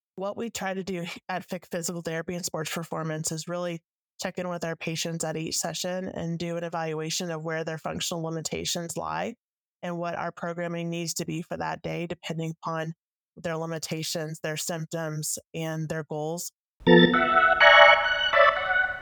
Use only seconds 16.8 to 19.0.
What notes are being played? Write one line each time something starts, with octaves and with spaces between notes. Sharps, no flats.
F3 B3 A4 A#5 A6
E5 F#5
D5 E5 G#5 A#5 C#6 F#6
F#6
C#5 D5 E5 A5 B5
F#5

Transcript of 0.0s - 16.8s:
What we try to do at Fick Physical Therapy and Sports Performance is really check in with our patients at each session and do an evaluation of where their functional limitations lie and what our programming needs to be for that day, depending upon their limitations, their symptoms, and their goals.